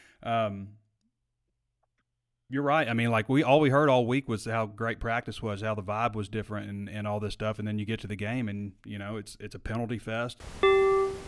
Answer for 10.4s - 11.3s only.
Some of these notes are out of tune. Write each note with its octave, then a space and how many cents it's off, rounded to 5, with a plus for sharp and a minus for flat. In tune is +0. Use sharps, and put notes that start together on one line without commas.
G4 -15